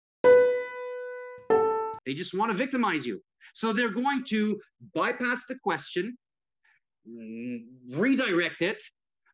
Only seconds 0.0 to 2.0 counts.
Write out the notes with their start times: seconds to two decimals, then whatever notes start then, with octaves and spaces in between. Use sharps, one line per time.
0.24 B4
1.50 A4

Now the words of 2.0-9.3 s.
They just want to victimize you. So they're going to bypass the question, mm, redirect it,